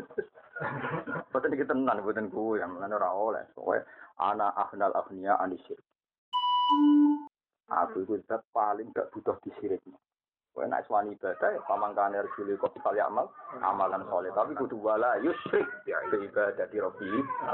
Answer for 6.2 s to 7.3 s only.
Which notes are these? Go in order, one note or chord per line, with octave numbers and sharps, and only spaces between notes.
B5
D4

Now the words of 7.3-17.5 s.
Aku itu zat paling gak butuh disirik. Kowe nek swani ibadah ya pamangkane resule kok kali amal amalan soleh tapi kudu wala yusrik ya ibadah di robi